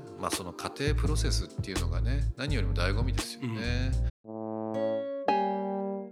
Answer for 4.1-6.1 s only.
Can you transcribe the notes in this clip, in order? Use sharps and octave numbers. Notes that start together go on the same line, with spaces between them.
A2
C#4 C#5
G3 A#3 G4 G#5